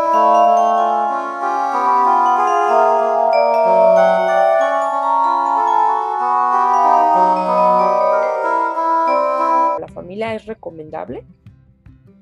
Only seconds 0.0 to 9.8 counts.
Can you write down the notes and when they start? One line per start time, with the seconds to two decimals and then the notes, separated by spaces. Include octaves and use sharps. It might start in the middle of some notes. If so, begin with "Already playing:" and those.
Already playing: E4 D5 D#5
0.14 A3 F5
0.35 F5
0.46 A3
0.57 G5
0.78 F4 G#5
1.09 C#4
1.42 G4
1.73 B3
2.05 F4 G5
2.26 F#5
2.37 G#4
2.47 F5
2.69 A#3 E5
3.00 A#3
3.33 A#3 D5
3.54 E5
3.65 F#3
3.96 F#5 G5
4.28 D5 G5
4.60 C#4 G#5
4.82 A5
4.92 C#4
5.03 A#5
5.24 F4 B5
5.46 A5
5.56 A4
5.67 G#5
5.88 F#4
6.20 B3
6.52 G4 G5
6.74 F5
6.84 D#4
6.94 F5
7.15 F#3
7.36 D#5
7.48 B3
7.58 D#5
7.79 G4 D5
8.01 C#5
8.12 A#4
8.23 C5
8.44 E4
8.76 E4
9.07 C4 D5
9.39 E4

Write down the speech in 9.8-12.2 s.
la familia es recomendable?